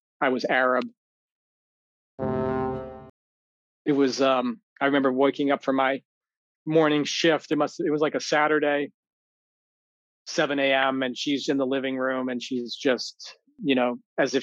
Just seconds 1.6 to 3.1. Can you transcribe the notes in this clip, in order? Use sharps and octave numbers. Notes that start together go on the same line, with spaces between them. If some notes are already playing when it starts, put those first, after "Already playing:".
F#1 D2 A2 C3